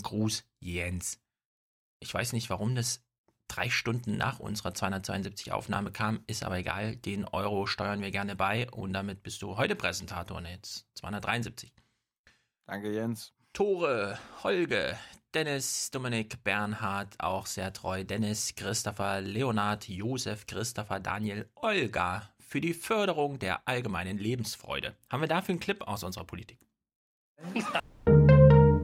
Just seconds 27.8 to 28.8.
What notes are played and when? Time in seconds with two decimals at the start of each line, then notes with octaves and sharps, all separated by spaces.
28.07 D#2 D3 G#3 A#4
28.29 C5
28.50 A#4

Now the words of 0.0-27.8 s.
Gruß, Jens. Ich weiß nicht, warum das drei Stunden nach unserer 272 Aufnahme kam, ist aber egal. Den Euro steuern wir gerne bei und damit bist du heute Präsentator und jetzt 273. Danke, Jens. Tore, Holge, Dennis, Dominik, Bernhard, auch sehr treu, Dennis, Christopher, Leonard, Josef, Christopher, Daniel, Olga für die Förderung der allgemeinen Lebensfreude. Haben wir dafür einen Clip aus unserer Politik?